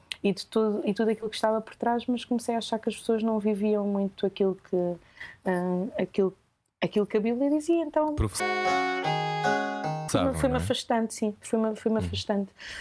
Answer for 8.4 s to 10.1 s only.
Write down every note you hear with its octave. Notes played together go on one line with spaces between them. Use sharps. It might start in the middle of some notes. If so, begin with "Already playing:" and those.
Already playing: G#2 F#4
F#3 C#4 F4
D#3 G#4
G#3 C#4 F#4
D#3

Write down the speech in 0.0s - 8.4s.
e de tudo, e tudo aquilo que estava por trás, mas comecei a achar que as pessoas não viviam muito aquilo que, ah, aquilo, aquilo que a Bíblia dizia, então